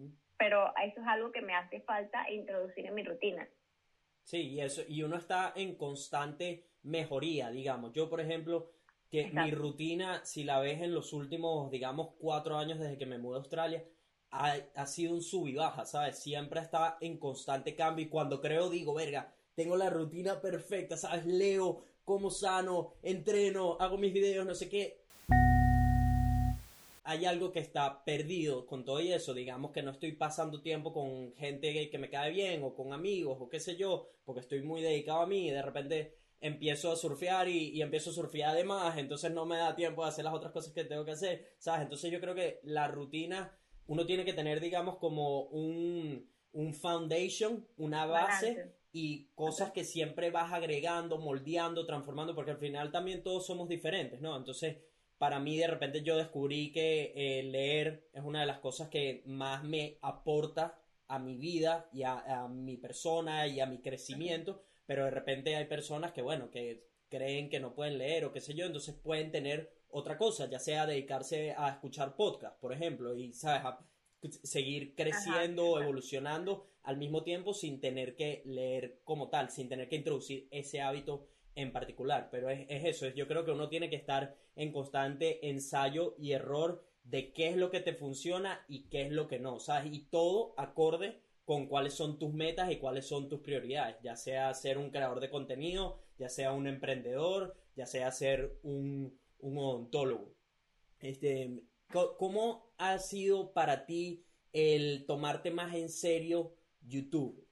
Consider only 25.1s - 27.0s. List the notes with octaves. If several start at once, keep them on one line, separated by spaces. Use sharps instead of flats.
A1 F2 B2 B3 F#5 A#6